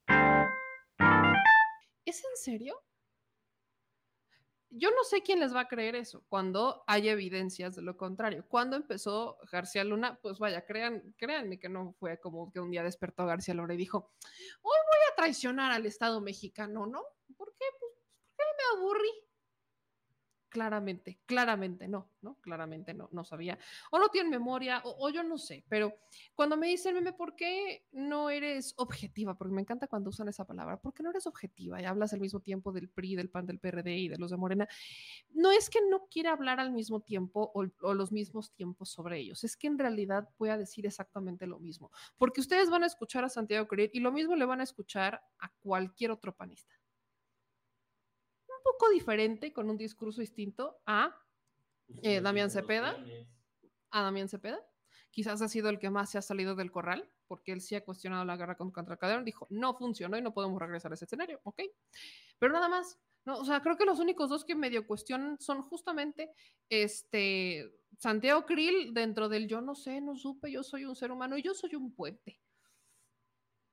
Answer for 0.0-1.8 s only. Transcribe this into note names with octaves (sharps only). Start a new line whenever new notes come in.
D2 D3 G3 C4 C5
G2 E3 A#3 A#4
A4
F5
G5
A5